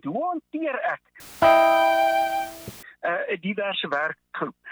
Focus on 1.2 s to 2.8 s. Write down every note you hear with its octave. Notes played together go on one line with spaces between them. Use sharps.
E4 D#5 G5